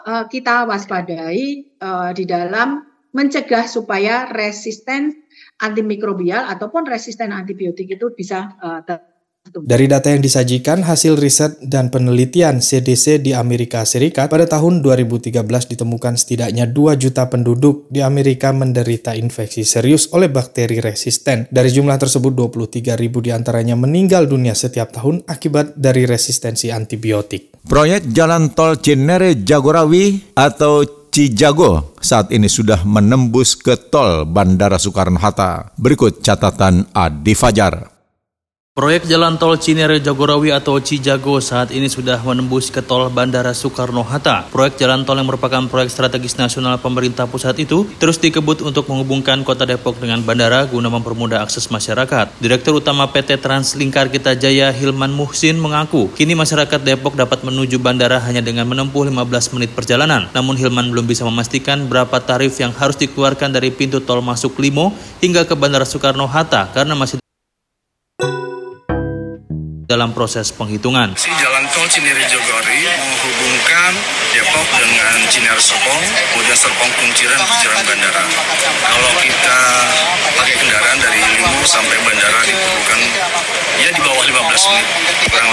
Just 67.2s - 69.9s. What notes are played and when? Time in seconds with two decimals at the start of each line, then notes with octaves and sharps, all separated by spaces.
68.20 C#3 F#4 G4 B4 E7
68.89 C#2 G#2 C#3 E4 B4 G6
69.50 D#2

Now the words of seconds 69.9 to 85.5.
dalam proses penghitungan jalan tol Cinere Jogori menghubungkan Depok dengan Cinere Serpong, kemudian Serpong Kunciran Kunciran Bandara. Kalau kita pakai kendaraan dari Limo sampai bandara diperlukan ya di bawah 15 menit kurang